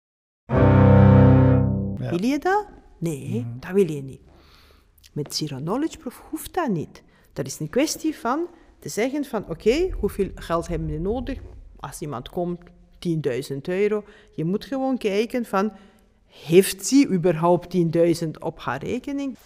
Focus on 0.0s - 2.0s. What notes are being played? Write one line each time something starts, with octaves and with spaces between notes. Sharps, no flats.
C2 G2 C3